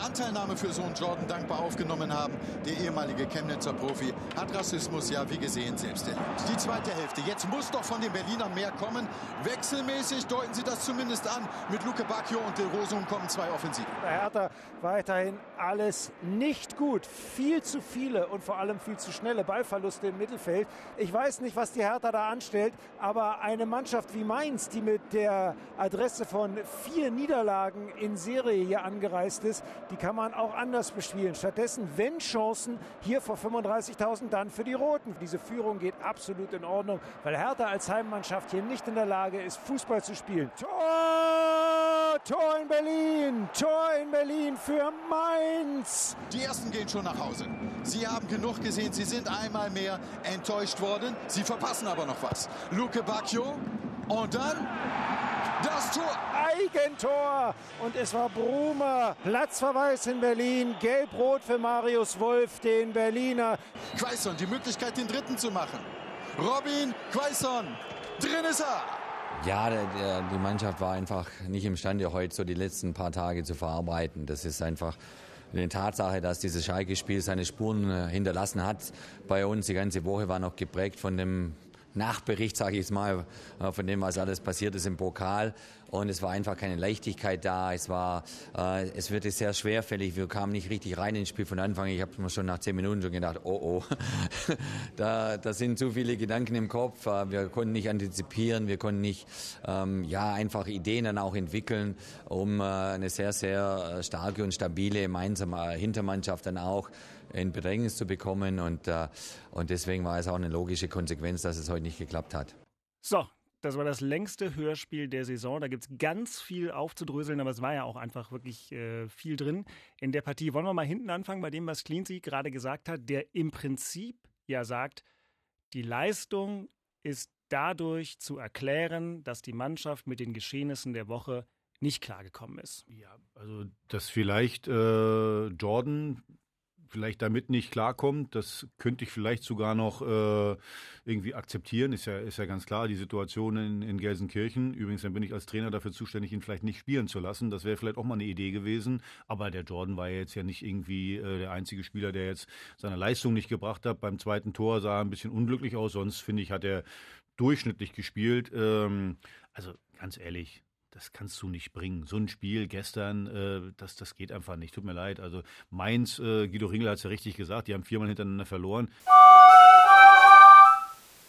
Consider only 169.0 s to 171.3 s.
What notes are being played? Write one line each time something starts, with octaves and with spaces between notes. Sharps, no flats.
F#5 D6
E6
G5 D6
E6
D6
C#6
D6
E6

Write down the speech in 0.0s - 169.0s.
Anteilnahme für Sohn Jordan dankbar aufgenommen haben. Der ehemalige Chemnitzer Profi hat Rassismus ja wie gesehen selbst erlebt. Die zweite Hälfte, jetzt muss doch von den Berlinern mehr kommen. Wechselmäßig deuten sie das zumindest an. Mit Luke Bacchio und Del Rosum kommen zwei Offensiven. Bei Hertha weiterhin alles nicht gut. Viel zu viele und vor allem viel zu schnelle Ballverluste im Mittelfeld. Ich weiß nicht, was die Hertha da anstellt, aber eine Mannschaft wie Mainz, die mit der Adresse von vier Niederlagen in Serie hier angereist ist, die kann man auch anders bespielen. Stattdessen, wenn Chancen, hier vor 35.000, dann für die Roten. Diese Führung geht absolut in Ordnung, weil Hertha als Heimmannschaft hier nicht in der Lage ist, Fußball zu spielen. Tor! Tor in Berlin, Tor in Berlin für Mainz. Die ersten gehen schon nach Hause. Sie haben genug gesehen, sie sind einmal mehr enttäuscht worden. Sie verpassen aber noch was. Luke Bacchio und dann das Tor. Eigentor. Und es war Brumer. Platzverweis in Berlin. Gelb-Rot für Marius Wolf, den Berliner. Quaison, die Möglichkeit, den dritten zu machen. Robin Quaison, drin ist er. Ja, der, der, die Mannschaft war einfach nicht imstande, heute so die letzten paar Tage zu verarbeiten. Das ist einfach eine Tatsache, dass dieses Schalke-Spiel seine Spuren äh, hinterlassen hat bei uns. Die ganze Woche war noch geprägt von dem Nachbericht, sage ich jetzt mal, äh, von dem, was alles passiert ist im Pokal. Und es war einfach keine Leichtigkeit da. Es war, äh, es wird sehr schwerfällig. Wir kamen nicht richtig rein ins Spiel von Anfang. Ich habe mir schon nach zehn Minuten schon gedacht, oh oh, da, da sind zu viele Gedanken im Kopf. Äh, wir konnten nicht antizipieren, wir konnten nicht, ähm, ja, einfach Ideen dann auch entwickeln, um äh, eine sehr, sehr äh, starke und stabile gemeinsame Hintermannschaft dann auch in Bedrängnis zu bekommen. Und, äh, und deswegen war es auch eine logische Konsequenz, dass es heute nicht geklappt hat. So, das war das längste Hörspiel der Saison. Da gibt es ganz viel aufzudröseln, aber es war ja auch einfach wirklich äh, viel drin in der Partie. Wollen wir mal hinten anfangen bei dem, was Cleansey gerade gesagt hat, der im Prinzip ja sagt, die Leistung ist dadurch zu erklären, dass die Mannschaft mit den Geschehnissen der Woche nicht klargekommen ist. Ja, also dass vielleicht äh, Jordan vielleicht damit nicht klarkommt, das könnte ich vielleicht sogar noch äh, irgendwie akzeptieren. Ist ja, ist ja ganz klar, die Situation in, in Gelsenkirchen. Übrigens, dann bin ich als Trainer dafür zuständig, ihn vielleicht nicht spielen zu lassen. Das wäre vielleicht auch mal eine Idee gewesen. Aber der Jordan war ja jetzt ja nicht irgendwie äh, der einzige Spieler, der jetzt seine Leistung nicht gebracht hat. Beim zweiten Tor sah er ein bisschen unglücklich aus. Sonst, finde ich, hat er durchschnittlich gespielt. Ähm, also ganz ehrlich, das kannst du nicht bringen. So ein Spiel gestern, äh, das, das geht einfach nicht. Tut mir leid. Also Mainz, äh, Guido Ringel hat es ja richtig gesagt, die haben viermal hintereinander verloren.